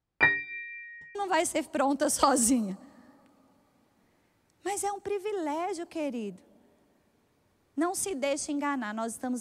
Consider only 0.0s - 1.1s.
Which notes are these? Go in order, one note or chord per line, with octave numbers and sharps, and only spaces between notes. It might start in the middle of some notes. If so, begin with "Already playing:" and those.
A#6 D7